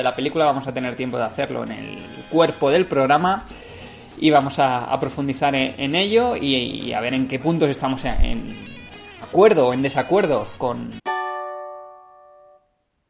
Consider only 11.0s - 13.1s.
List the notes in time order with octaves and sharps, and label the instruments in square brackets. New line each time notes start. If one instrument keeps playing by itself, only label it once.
[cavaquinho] F#4 D5 A5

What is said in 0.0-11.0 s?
de la película. Vamos a tener tiempo de hacerlo en el cuerpo del programa y vamos a, profundizar en, en ello y, a ver en qué puntos estamos en acuerdo o en desacuerdo con,